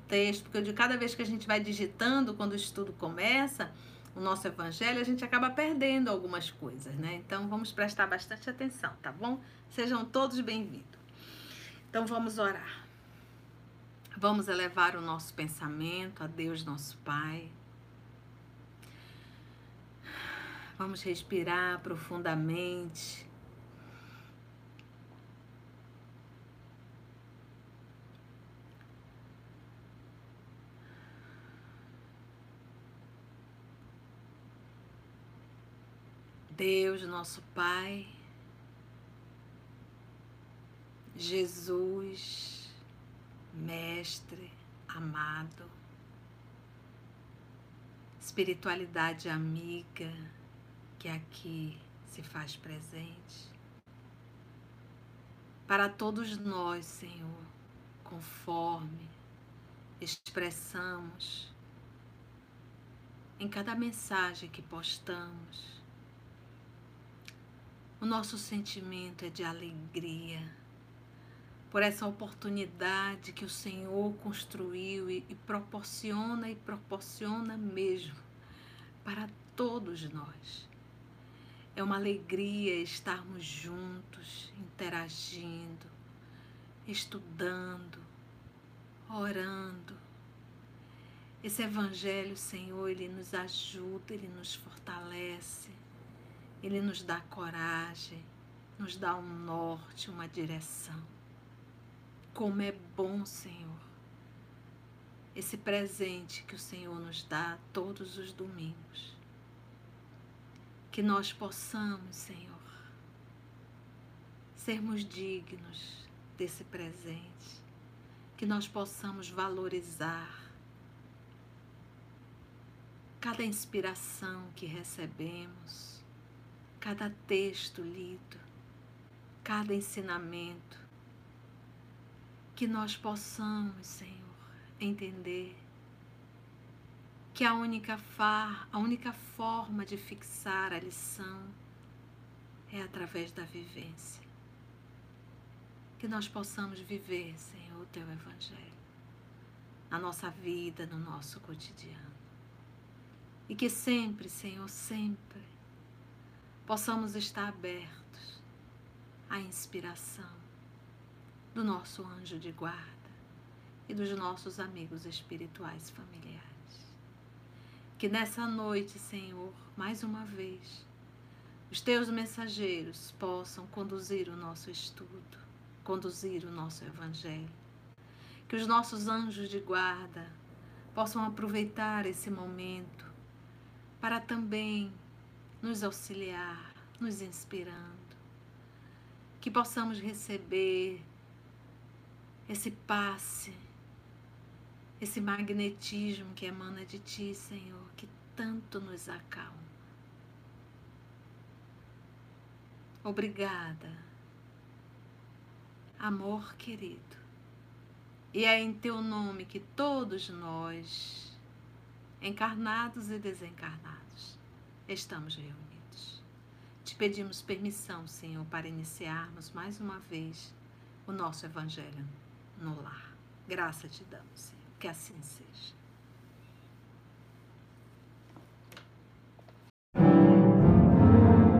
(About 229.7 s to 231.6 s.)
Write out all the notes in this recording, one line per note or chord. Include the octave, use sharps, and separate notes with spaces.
A#2 D3 E3 F#3 G3
G#1 D2 F3 A3
F2 G#2 D3 A3 A#3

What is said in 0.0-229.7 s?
texto, porque de cada vez que a gente vai digitando, quando o estudo começa, o nosso evangelho, a gente acaba perdendo algumas coisas, né? Então vamos prestar bastante atenção, tá bom? Sejam todos bem-vindos. Então vamos orar. Vamos elevar o nosso pensamento a Deus, nosso Pai. Vamos respirar profundamente. Deus, nosso Pai, Jesus, Mestre, amado, espiritualidade amiga que aqui se faz presente. Para todos nós, Senhor, conforme expressamos em cada mensagem que postamos, o nosso sentimento é de alegria por essa oportunidade que o Senhor construiu e, e proporciona e proporciona mesmo para todos nós. É uma alegria estarmos juntos, interagindo, estudando, orando. Esse Evangelho, Senhor, ele nos ajuda, ele nos fortalece ele nos dá coragem, nos dá um norte, uma direção. Como é bom, Senhor, esse presente que o Senhor nos dá todos os domingos. Que nós possamos, Senhor, sermos dignos desse presente, que nós possamos valorizar cada inspiração que recebemos cada texto lido, cada ensinamento, que nós possamos, Senhor, entender que a única, far, a única forma de fixar a lição é através da vivência. Que nós possamos viver, Senhor, o teu Evangelho na nossa vida, no nosso cotidiano. E que sempre, Senhor, sempre possamos estar abertos à inspiração do nosso anjo de guarda e dos nossos amigos espirituais familiares. Que nessa noite, Senhor, mais uma vez, os teus mensageiros possam conduzir o nosso estudo, conduzir o nosso evangelho. Que os nossos anjos de guarda possam aproveitar esse momento para também nos auxiliar, nos inspirando. Que possamos receber esse passe, esse magnetismo que emana de Ti, Senhor, que tanto nos acalma. Obrigada, amor querido. E é em Teu nome que todos nós, encarnados e desencarnados, estamos reunidos. Te pedimos permissão, Senhor, para iniciarmos mais uma vez o nosso Evangelho no lar. Graça te damos, Senhor, que assim seja.